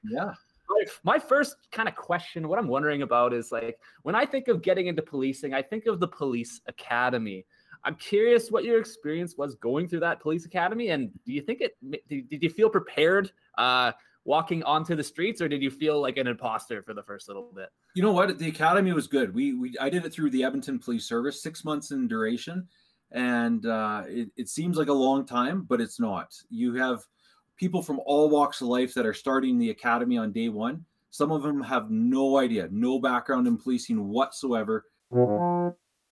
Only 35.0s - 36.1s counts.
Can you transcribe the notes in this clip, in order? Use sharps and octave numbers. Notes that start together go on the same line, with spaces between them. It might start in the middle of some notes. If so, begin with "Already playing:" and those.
B2
G#2
F3